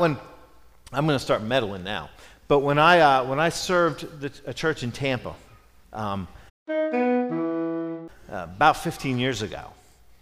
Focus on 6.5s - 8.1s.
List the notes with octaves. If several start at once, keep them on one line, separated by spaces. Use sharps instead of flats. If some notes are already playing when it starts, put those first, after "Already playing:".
D#4
B3
E3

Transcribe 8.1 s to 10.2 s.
uh, about 15 years ago,